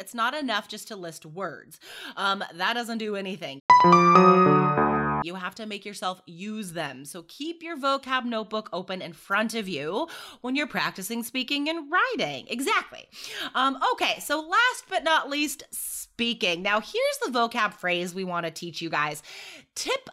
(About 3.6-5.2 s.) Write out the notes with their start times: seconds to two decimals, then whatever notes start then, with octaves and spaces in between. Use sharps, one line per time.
3.70 B5
3.80 F3 B5
3.92 D6
4.15 F#3 D#6
4.46 D3
4.77 D2